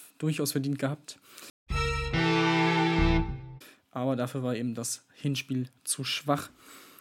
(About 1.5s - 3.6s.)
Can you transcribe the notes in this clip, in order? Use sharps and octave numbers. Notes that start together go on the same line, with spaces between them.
F1 C#2 A#4 E6
C3 E3 G4 A4
D1 F#2
C3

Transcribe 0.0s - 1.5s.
durchaus verdient gehabt,